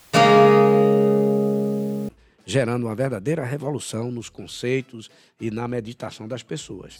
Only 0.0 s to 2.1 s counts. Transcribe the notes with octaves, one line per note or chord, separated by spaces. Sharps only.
C#3 G#3 A#3 G#4 D#5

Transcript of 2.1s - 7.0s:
gerando uma verdadeira revolução nos conceitos e na meditação das pessoas.